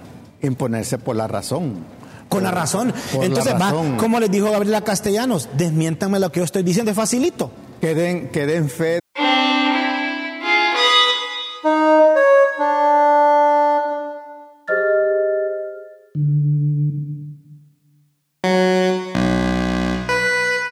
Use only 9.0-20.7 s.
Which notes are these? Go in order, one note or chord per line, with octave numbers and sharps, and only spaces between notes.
C4 D4
E4
F4 G#4
B4 D#6
D#4
C#5
D4
G4 G#4 C5 D#5 F6 A6
D3
F#3
B1
B4